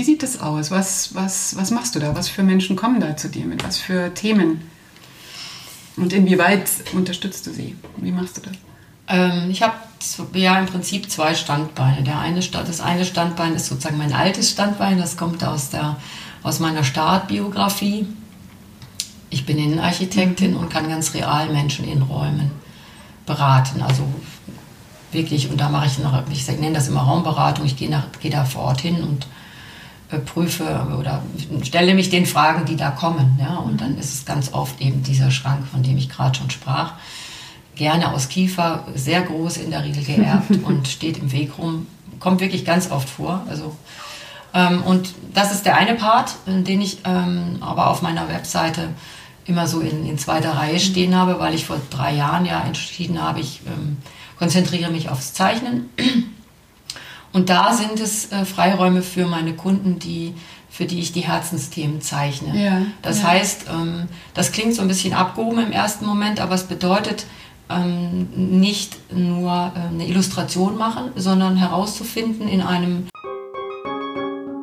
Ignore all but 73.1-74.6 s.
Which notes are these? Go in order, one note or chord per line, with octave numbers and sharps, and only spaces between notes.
D#6
G4 C5 C#6
G4 C5 C#6
D#6
C#4 G#4 C#5 C#6
C#6
C#4 G4 C#5 C#6
C#4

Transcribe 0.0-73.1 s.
Wie sieht das aus? Was, was, was machst du da? Was für Menschen kommen da zu dir? Mit was für Themen? Und inwieweit unterstützt du sie? Wie machst du das? Ähm, ich habe ja im Prinzip zwei Standbeine. Der eine, das eine Standbein ist sozusagen mein altes Standbein. Das kommt aus, der, aus meiner Startbiografie ich bin Innenarchitektin und kann ganz real Menschen in Räumen beraten. Also wirklich, und da mache ich noch, ich nenne das immer Raumberatung, ich gehe, nach, gehe da vor Ort hin und äh, prüfe oder stelle mich den Fragen, die da kommen. Ja? Und dann ist es ganz oft eben dieser Schrank, von dem ich gerade schon sprach. Gerne aus Kiefer, sehr groß in der Regel geerbt und steht im Weg rum. Kommt wirklich ganz oft vor. Also, ähm, und das ist der eine Part, den ich ähm, aber auf meiner Webseite immer so in, in zweiter Reihe stehen habe, weil ich vor drei Jahren ja entschieden habe, ich ähm, konzentriere mich aufs Zeichnen. Und da sind es äh, Freiräume für meine Kunden, die, für die ich die Herzensthemen zeichne. Ja, das ja. heißt, ähm, das klingt so ein bisschen abgehoben im ersten Moment, aber es bedeutet ähm, nicht nur äh, eine Illustration machen, sondern herauszufinden in einem,